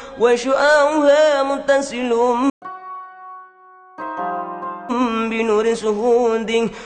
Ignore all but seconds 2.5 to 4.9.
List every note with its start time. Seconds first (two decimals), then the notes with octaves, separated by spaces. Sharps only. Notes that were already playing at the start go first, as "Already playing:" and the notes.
2.62 F#4 F#5
3.98 D#4 C5 E5
4.17 F3 G3 F5
4.62 C5 F5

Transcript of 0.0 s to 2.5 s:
وشؤاؤها متصل